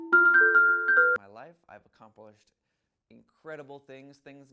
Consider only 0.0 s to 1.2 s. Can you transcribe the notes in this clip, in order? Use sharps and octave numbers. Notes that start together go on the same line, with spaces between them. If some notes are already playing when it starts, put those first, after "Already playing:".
Already playing: E4
F4 F6
F6
G6
A4
F6
F4
G6
B4 F6